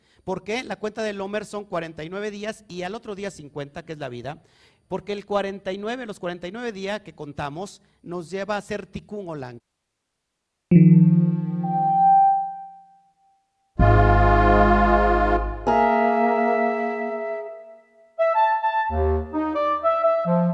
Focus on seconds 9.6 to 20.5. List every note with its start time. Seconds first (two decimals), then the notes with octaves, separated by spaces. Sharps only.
10.71 D#3 F3
11.65 G5
13.79 G#1 G#2 G#3 F4
15.67 A#3 G#4 A#4 E5
18.18 E5
18.35 A5
18.63 A5
18.91 D#2
19.34 D#4
19.54 D5
19.84 E5
20.04 E5
20.26 F3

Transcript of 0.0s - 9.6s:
¿Por qué? La cuenta del Homer son 49 días y al otro día 50, que es la vida. Porque el 49, los 49 días que contamos, nos lleva a hacer tikkun olam.